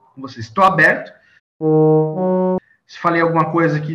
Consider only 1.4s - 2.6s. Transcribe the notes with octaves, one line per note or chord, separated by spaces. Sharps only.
D#3
F#3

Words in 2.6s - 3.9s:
Se falei alguma coisa aqui